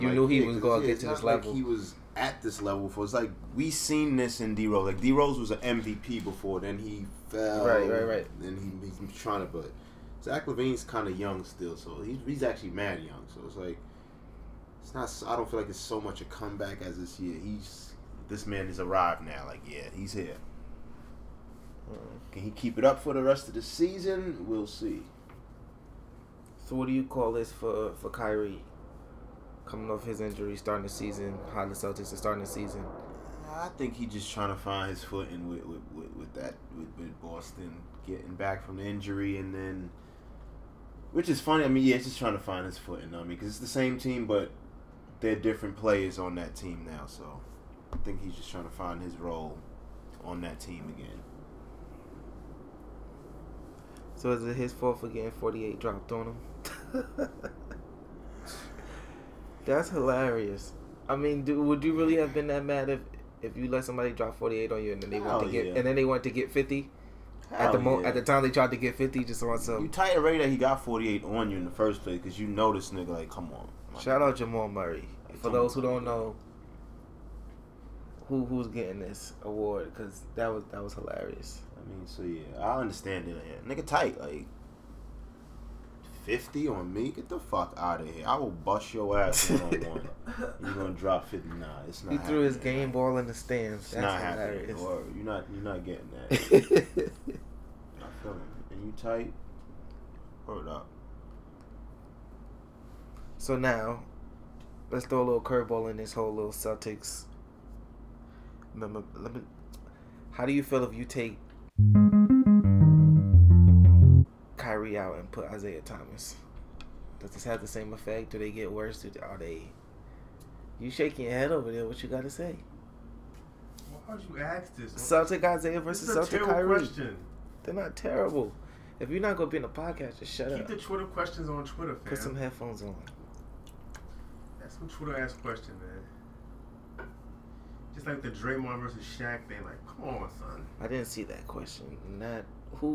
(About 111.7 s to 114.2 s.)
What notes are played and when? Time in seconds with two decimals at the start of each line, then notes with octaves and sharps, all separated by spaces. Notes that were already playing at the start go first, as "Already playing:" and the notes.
111.79 G#2
111.95 G#3
112.12 G#3
112.30 C4
112.46 G#3
112.64 G2
112.81 D#3
112.98 G2
113.16 G2
113.33 F2
113.50 F3
113.67 F2
113.84 F2
114.01 C3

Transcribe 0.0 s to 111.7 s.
you knew he yeah, was 'cause, gonna yeah, get to this like level. he was at this level for. It's like we seen this in D Rose. Like D Rose was an MVP before, then he fell. Right, right, right. Then he, he's trying to, but Zach LaVine's kind of young still, so he's he's actually mad young. So it's like it's not. I don't feel like it's so much a comeback as this year. He's this man has arrived now. Like yeah, he's here. Can he keep it up for the rest of the season? We'll see. So what do you call this for for Kyrie? Coming off his injury, starting the season, how the Celtics are starting the season. I think he's just trying to find his footing with with, with, with that with, with Boston getting back from the injury and then, which is funny. I mean, yeah, just trying to find his footing. I mean, because it's the same team, but they're different players on that team now. So I think he's just trying to find his role on that team again. So is it his fault for getting 48 dropped on him? That's hilarious. I mean, do, would you really have been that mad if if you let somebody drop 48 on you and then they want to get yeah. and then they want to get 50 at the mo- yeah. at the time they tried to get 50 just on some. you tight already that he got 48 on you in the first place because you know this nigga like come on. Shout out Jamal Murray. Like, For those who don't know, who who's getting this award because that was that was hilarious. I mean, so yeah, I understand it. Yeah. Nigga tight, like 50 on me? Get the fuck out of here. I will bust your ass one on one. You're gonna drop 50. Nah, it's not He threw his happening. game ball in the stands. It's That's not happening. Or you're not you're not getting that. I feel it. And you tight? Hold up. so now, let's throw a little curveball in this whole little Celtics. Remember, let me. How do you feel if you take